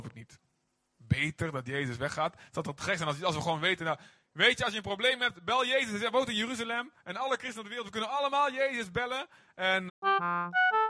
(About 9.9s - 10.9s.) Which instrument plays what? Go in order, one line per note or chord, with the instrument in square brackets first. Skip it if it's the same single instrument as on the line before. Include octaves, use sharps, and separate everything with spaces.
[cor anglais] G4
F3
F#5
A4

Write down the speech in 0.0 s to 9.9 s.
ik niet. Beter dat Jezus weggaat. Dat dat gek zijn als, als we gewoon weten, nou, Weet je, als je een probleem hebt, bel Jezus. Hij woont in Jeruzalem. En alle christenen op de wereld, we kunnen allemaal Jezus bellen. En